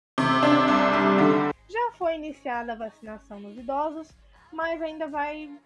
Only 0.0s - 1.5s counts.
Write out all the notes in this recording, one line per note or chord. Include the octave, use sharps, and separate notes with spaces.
C3
D4
C2
G3
D3